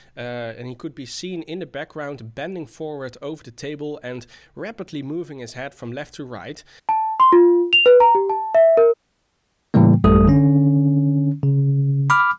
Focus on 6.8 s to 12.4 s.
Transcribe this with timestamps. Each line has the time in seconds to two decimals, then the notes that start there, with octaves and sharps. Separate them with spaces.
6.89 A5
7.20 C6
7.32 F4
7.73 F7
7.86 B4
8.00 A#5
8.15 G4
8.30 A5
8.55 E5
8.77 A#4
9.74 A2 C#3 E3 G3 A#3
10.04 A1 F#2 G3 A3 A4 D#6
10.28 D3 C#4
11.43 C#3
12.10 B5 D6 F6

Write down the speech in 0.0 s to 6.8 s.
and he could be seen in the background bending forward over the table and rapidly moving his head from left to right.